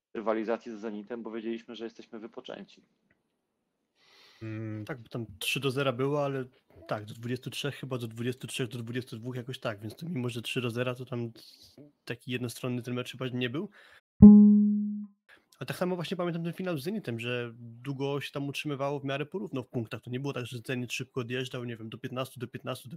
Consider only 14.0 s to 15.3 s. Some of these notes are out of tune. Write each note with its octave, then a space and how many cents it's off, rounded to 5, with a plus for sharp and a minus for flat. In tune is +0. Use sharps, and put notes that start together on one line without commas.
G#3 +0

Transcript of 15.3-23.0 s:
A tak samo właśnie pamiętam ten finał z Zenitem, że długo się tam utrzymywało w miarę porówno w punktach. To nie było tak, że Zenit szybko odjeżdżał, nie wiem, do 15, do 15, do